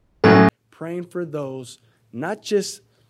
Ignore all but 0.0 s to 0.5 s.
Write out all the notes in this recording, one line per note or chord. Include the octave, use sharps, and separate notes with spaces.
A2 F#3 C#4 A4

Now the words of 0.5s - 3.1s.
praying for those, not just